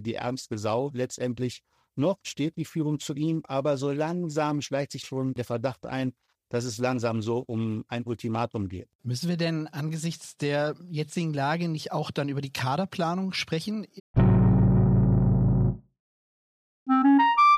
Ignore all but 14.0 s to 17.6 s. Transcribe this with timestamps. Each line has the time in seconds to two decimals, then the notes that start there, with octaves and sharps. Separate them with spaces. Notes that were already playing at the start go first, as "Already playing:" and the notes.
14.16 G#1 A2 C3 F#3
16.89 C4
17.04 C#4
17.19 A#5
17.38 D6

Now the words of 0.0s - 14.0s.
die ärmste Sau letztendlich. Noch steht die Führung zu ihm, aber so langsam schleicht sich schon der Verdacht ein, dass es langsam so um ein Ultimatum geht. Müssen wir denn angesichts der jetzigen Lage nicht auch dann über die Kaderplanung sprechen?